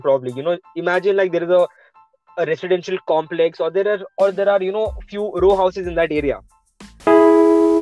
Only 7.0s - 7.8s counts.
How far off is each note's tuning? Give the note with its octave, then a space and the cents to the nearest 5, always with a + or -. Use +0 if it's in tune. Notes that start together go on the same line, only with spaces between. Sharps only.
E4 +0 G#4 +5